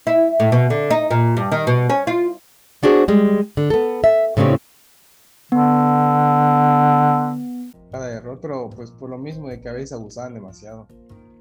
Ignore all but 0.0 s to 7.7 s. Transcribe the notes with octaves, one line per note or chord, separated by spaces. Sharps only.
E4
A2
B2
D3
D#4
A#2
G2
D#3
B2
C#4
F4
B3 D4 F#4 G#4 C5
G3 G#3
D3
B3 A4
E5
A2 C#3 C4 D4 G4
D3 B3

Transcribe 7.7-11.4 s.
cada error, pero pues por lo mismo de que a veces abusaban demasiado.